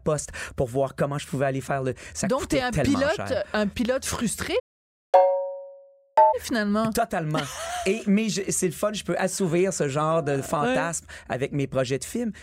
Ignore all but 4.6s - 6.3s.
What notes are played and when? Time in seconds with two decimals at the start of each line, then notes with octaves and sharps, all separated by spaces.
5.14 C#5 F#5 A#5
6.17 D#5 A5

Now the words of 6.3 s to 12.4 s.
finalement? Totalement. Et mais c'est le fun, je peux assouvir ce genre de fantasme avec mes projets de films.